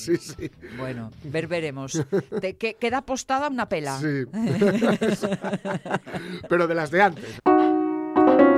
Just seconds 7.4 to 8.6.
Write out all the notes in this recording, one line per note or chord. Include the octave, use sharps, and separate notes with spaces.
D#4 F#4
D#4 F#4
C4 D#4
C#4 F4